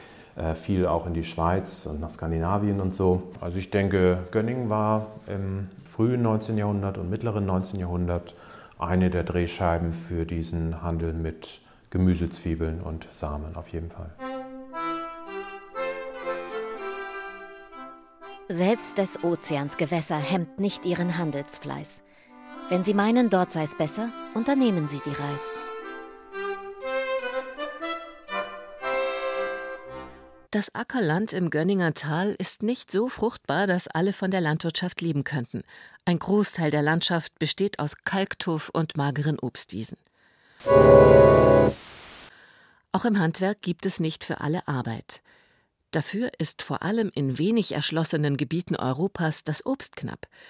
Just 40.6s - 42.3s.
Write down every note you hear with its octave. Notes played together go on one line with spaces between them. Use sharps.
D2 A2 C3 G#3 B4 C#5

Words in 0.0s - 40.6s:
Äh, viel auch in die Schweiz und nach Skandinavien und so. Also ich denke, Gönningen war im frühen 19. Jahrhundert und mittleren 19. Jahrhundert eine der Drehscheiben für diesen Handel mit Gemüsezwiebeln und Samen auf jeden Fall. Selbst des Ozeans Gewässer hemmt nicht ihren Handelsfleiß. Wenn Sie meinen, dort sei es besser, unternehmen Sie die Reis. Das Ackerland im Gönninger Tal ist nicht so fruchtbar, dass alle von der Landwirtschaft leben könnten. Ein Großteil der Landschaft besteht aus Kalktuff und mageren Obstwiesen.